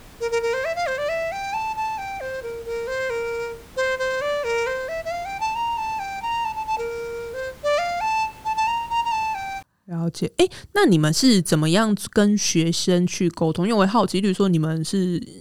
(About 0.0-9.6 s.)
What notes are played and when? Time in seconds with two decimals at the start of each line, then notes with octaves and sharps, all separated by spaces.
0.20 A#4
0.31 A#4
0.42 A#4
0.53 C5
0.65 E5
0.75 F5
0.87 C5
0.98 D5
1.09 E5
1.32 G5
1.53 A5
1.76 A5
1.98 G5
2.21 C5
2.43 A#4
2.66 A#4
2.87 C5
3.10 A#4
3.77 C5
3.99 C5
4.21 D5
4.44 A#4
4.67 C5
4.88 E5
5.05 E5
5.11 F5
5.25 G5
5.40 A5
5.55 A#5
5.77 A5
5.99 G5
6.22 A#5
6.45 A5
6.55 A5
6.67 A5
6.78 A#4
7.34 C5
7.64 D5
7.78 F5
8.01 A5
8.45 A5
8.56 A5
8.67 A#5
8.90 A#5
9.05 A#5
9.12 A5
9.35 G5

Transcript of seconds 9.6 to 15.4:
了解，哎，那你们是怎么样跟学生去沟通？因为我好奇，比如说你们是